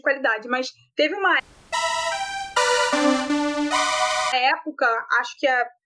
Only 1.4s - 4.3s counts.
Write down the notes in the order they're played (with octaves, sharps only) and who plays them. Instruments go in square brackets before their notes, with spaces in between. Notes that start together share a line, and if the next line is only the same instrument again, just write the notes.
[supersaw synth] E5 A#5 B5
G5
B4 D5 A#5 B5 F6 F#6
C4 D4 D5
D4
D#5 F#5 B5 C6 D6